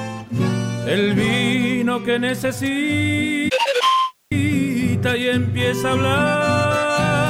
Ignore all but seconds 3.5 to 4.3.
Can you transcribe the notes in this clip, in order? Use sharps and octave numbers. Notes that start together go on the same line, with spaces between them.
C5
A#5
C#5
B4
C6